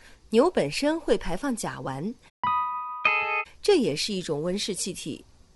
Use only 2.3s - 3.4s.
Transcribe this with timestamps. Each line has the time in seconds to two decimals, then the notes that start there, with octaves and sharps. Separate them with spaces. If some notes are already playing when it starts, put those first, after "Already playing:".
2.44 B5 D#6
3.05 G#4 A4 D#5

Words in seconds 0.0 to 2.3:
牛本身会排放甲烷，